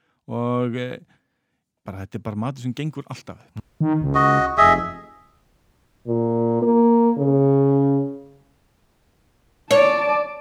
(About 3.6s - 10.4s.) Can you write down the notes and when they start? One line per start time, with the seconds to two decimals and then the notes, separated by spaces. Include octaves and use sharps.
3.81 D#3
4.01 C#2
4.15 F#4 D#5
4.58 F1 G#4 D#5 E5
6.07 A#2
6.62 A#3
7.18 C#3
9.71 C#5 D5 A5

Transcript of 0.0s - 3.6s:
og e, bara þetta er bara matur sem gengur alltaf upp.